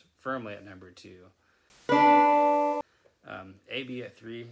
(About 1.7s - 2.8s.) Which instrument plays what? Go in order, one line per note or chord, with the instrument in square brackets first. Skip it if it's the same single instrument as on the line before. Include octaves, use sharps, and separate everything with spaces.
[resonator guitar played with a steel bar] D4 B4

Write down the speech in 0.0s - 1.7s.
firmly at number two.